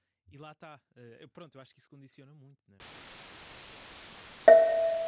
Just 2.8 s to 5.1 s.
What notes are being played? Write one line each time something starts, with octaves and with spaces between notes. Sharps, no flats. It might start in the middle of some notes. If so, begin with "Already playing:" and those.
E5